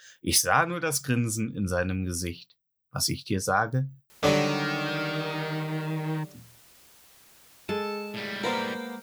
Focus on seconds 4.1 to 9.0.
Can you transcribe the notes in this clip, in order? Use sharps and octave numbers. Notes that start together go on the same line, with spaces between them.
D3 D#3 F#3 G3
G#3 A4 A5
A2 G3
A#3 B3 A#4 C5